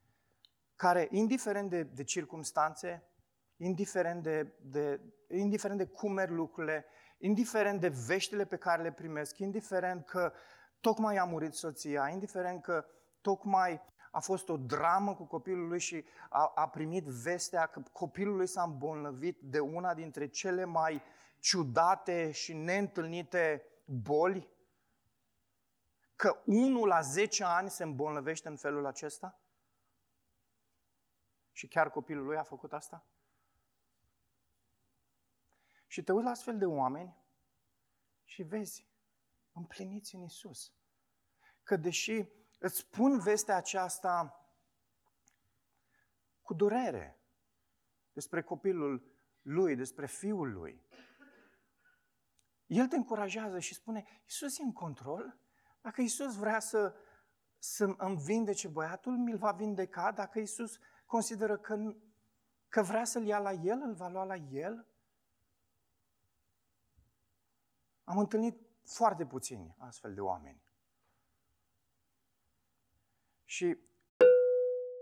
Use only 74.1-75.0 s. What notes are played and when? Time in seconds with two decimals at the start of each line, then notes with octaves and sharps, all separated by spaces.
74.21 B4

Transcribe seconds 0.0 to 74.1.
care, indiferent de, de circumstanțe, indiferent de, de, indiferent de cum merg lucrurile, indiferent de veștile pe care le primesc, indiferent că tocmai a murit soția, indiferent că tocmai a fost o dramă cu copilul lui și a, a primit vestea că copilul lui s-a îmbolnăvit de una dintre cele mai ciudate și neîntâlnite boli, că unul la 10 ani se îmbolnăvește în felul acesta? Și chiar copilul lui a făcut asta? Și te uiți la astfel de oameni și vezi, împliniți în Isus. Că deși îți spun vestea aceasta cu durere despre copilul lui, despre fiul lui, El te încurajează și spune, Iisus e în control. Dacă Iisus vrea să, să îmi vindece băiatul, mi-l va vindeca. Dacă Iisus consideră că, că vrea să-l ia la el, îl va lua la el. Am întâlnit foarte puțini astfel de oameni. Și